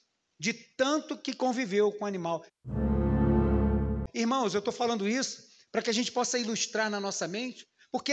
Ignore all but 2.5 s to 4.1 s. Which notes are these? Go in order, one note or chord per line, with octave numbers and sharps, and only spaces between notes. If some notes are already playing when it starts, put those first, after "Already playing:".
C#2 G#2 F3 A3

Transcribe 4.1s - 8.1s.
Irmãos, eu estou falando isso para que a gente possa ilustrar na nossa mente, porque